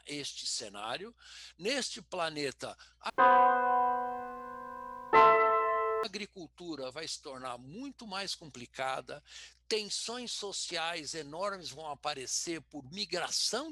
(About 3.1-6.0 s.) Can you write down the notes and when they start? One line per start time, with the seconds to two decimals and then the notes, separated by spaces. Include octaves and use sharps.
3.18 B3 C5
5.13 A4 E5 C6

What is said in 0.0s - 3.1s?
este cenário. Neste planeta, a